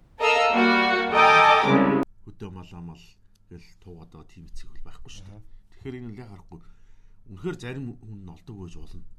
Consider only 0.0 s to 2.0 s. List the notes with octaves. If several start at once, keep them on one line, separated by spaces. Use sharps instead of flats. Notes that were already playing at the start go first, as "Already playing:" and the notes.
A4 A#4 D#5 F5 A#5 E6
G3 A#3 F#4
A4 D#5 G5 G#5 A#5 D6
C2 C#3 G#3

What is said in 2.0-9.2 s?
хөдөө малаамал гэл туугаад байгаа тийм эцэг бол байхгүй шүү дээ. Тэгэхээр энэ л яг харахгүй үнэхээр зарим хүн нь олдог байж болно.